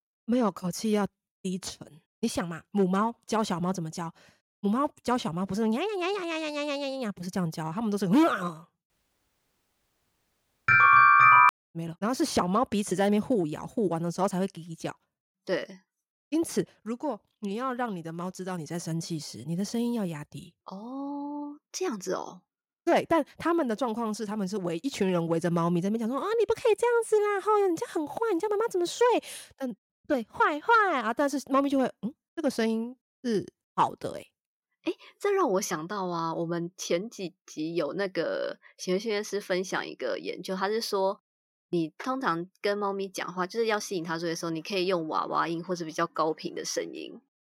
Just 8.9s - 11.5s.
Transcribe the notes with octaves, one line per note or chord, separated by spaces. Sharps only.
E6 F6 G6 A6 D7
C#6 D6 D7
D6 G6
D#6 A6 D7
B5